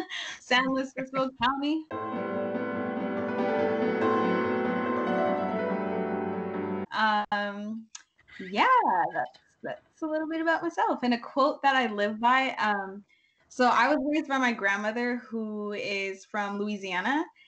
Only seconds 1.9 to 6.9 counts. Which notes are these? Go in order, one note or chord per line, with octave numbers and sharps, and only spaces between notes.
A2 C5
G3 B3
A2
G3 B3
A2
G3 B3
A2 D5
B4
G3 B3 G4
A4
A2 A4
F#3 B3
A2 C5
F#3 B3
A2
F#3 B3
A2 C5
D5
F#3 B3 F#5
E5
G2 F#5
E5
F#3 A3 E5
B4
G2 G4
F#3 A3
G2 G4
F#3 A3
G2